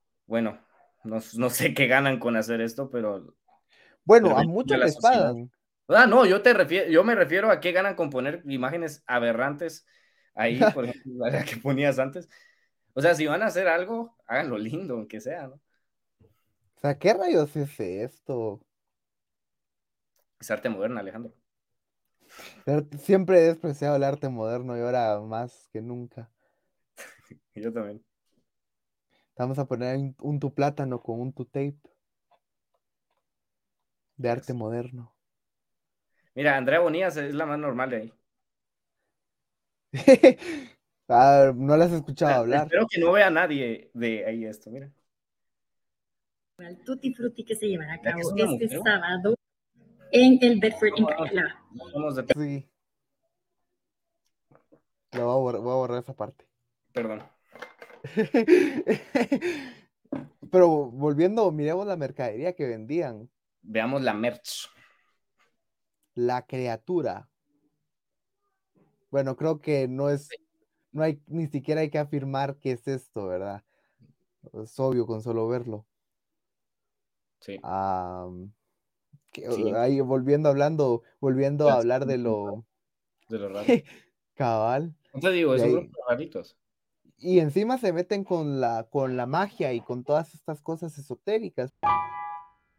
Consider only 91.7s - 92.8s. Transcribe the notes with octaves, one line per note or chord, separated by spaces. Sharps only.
G#5 B5 D6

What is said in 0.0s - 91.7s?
bueno, no, no sé qué ganan con hacer esto, pero... Bueno, pero a muchos les pagan. Ah, no, yo te refiero, yo me refiero a qué ganan con poner imágenes aberrantes ahí, por ejemplo, la que ponías antes. O sea, si van a hacer algo, háganlo lindo, aunque sea, ¿no? O sea, ¿qué rayos es esto? Es arte moderna, Alejandro. Pero siempre he despreciado el arte moderno y ahora más que nunca. Yo también. Vamos a poner un, un tu plátano con un tu tape de arte moderno. Mira, Andrea Bonías es la más normal de ahí. Ah, no las has escuchado hablar. Espero que no vea a nadie de ahí esto, mira. al Tutti Frutti que se llevará a ¿Ya que cabo este mujer? sábado en el Bedford en de... Sí. Lo voy a borrar, voy a borrar esa parte. Perdón. Pero volviendo, miremos la mercadería que vendían. Veamos la merch. La criatura. Bueno, creo que no es, no hay, ni siquiera hay que afirmar qué es esto, ¿verdad? Es obvio con solo verlo. Sí. Ah, que- Sí. ahí volviendo hablando, volviendo a hablar de lo De lo raro. cabal. No te digo, es De un ahí- grupo de raritos. Y encima se meten con la, con la magia y con todas estas cosas esotéricas,